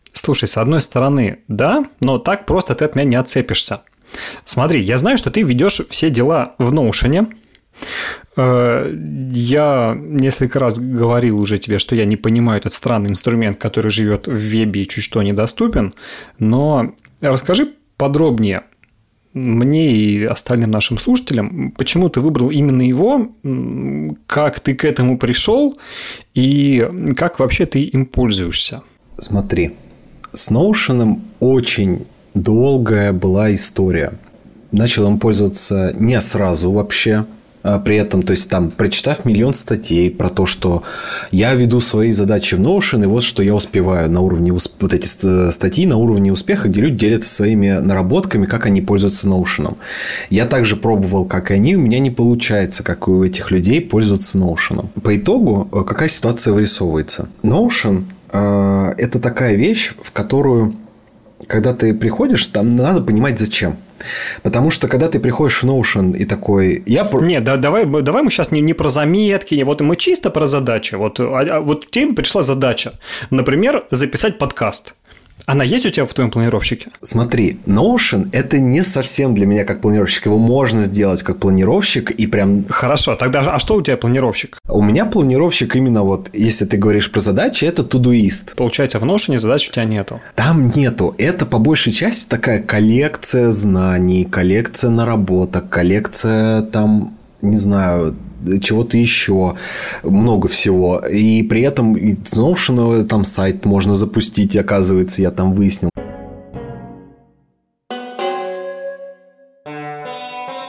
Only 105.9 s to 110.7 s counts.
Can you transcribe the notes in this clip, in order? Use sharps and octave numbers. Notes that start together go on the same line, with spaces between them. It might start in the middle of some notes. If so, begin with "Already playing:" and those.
F#1 G#3 B3 C#4
B1 C#3 A#3
B3
F#3 C4 C#5
D3
B3
C4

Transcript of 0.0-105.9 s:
слушай, с одной стороны, да, но так просто ты от меня не отцепишься. Смотри, я знаю, что ты ведешь все дела в Notion, я несколько раз говорил уже тебе, что я не понимаю этот странный инструмент, который живет в вебе и чуть что недоступен, но расскажи подробнее мне и остальным нашим слушателям, почему ты выбрал именно его, как ты к этому пришел и как вообще ты им пользуешься. Смотри, с Notion очень долгая была история. Начал им пользоваться не сразу вообще, при этом, то есть там, прочитав миллион статей про то, что я веду свои задачи в Notion, и вот что я успеваю на уровне, вот эти статьи на уровне успеха, где люди делятся своими наработками, как они пользуются Notion. Я также пробовал, как и они, у меня не получается, как у этих людей, пользоваться Notion. По итогу, э, какая ситуация вырисовывается? Notion э,– это такая вещь, в которую, когда ты приходишь, там надо понимать, зачем. Потому что когда ты приходишь в Notion и такой... Я... Нет, да, давай, давай мы сейчас не, не про заметки, не, вот мы чисто про задачи. Вот, а, а вот тебе пришла задача, например, записать подкаст. Она есть у тебя в твоем планировщике? Смотри, Notion это не совсем для меня как планировщик. Его можно сделать как планировщик и прям... Хорошо, тогда а что у тебя планировщик? У меня планировщик именно вот, если ты говоришь про задачи, это Todoist. Получается, в Notion задач у тебя нету? Там нету. Это по большей части такая коллекция знаний, коллекция наработок, коллекция там не знаю, чего-то еще, много всего. И при этом с Notion там сайт можно запустить, оказывается, я там выяснил.